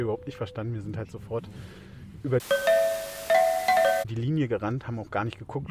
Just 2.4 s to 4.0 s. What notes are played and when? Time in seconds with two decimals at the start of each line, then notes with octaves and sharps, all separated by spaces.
2.51 C#5
2.67 E5
3.30 E5
3.35 F#5
3.68 F#5
3.77 E5
3.85 C#5